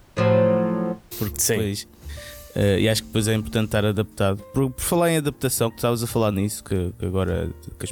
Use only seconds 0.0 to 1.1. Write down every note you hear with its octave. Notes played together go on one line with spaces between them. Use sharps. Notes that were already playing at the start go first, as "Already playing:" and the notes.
A2 F3 F#3